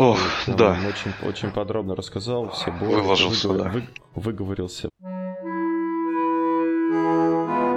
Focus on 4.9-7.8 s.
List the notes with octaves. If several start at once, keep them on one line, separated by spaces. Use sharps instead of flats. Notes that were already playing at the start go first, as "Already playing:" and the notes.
F#3
E4
B4
E3 G#4
G#3 B3 F4 B4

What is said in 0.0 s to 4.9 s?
Ох, прям да. Очень, очень подробно рассказал все боли. Выложился, выговор- да. вы- выговорился